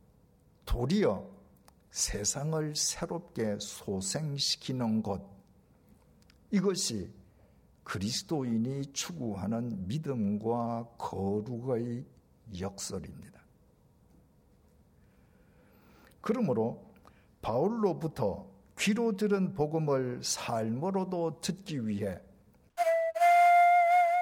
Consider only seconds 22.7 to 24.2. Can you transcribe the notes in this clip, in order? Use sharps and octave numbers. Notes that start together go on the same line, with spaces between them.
F5
E5
E5
F5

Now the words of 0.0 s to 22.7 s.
도리어 세상을 새롭게 소생시키는 것 이것이 그리스도인이 추구하는 믿음과 거룩의 역설입니다. 그러므로 바울로부터 귀로 들은 복음을 삶으로도 듣기 위해